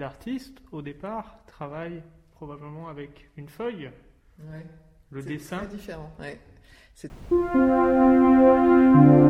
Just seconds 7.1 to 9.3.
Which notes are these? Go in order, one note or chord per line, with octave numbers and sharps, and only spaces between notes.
F4
C4
F4
C4
C4
F4
C4
D3